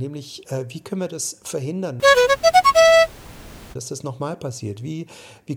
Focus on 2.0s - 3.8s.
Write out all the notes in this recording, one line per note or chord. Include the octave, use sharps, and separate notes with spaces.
C#5
B4
C#5
E5
F#5
C#6
E5